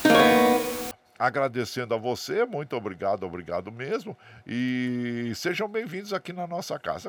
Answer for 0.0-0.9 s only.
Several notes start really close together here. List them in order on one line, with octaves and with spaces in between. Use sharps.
D#4 A#3 C#5 B3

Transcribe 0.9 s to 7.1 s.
agradecendo a você, muito obrigado, obrigado mesmo, e sejam bem-vindos aqui na nossa casa.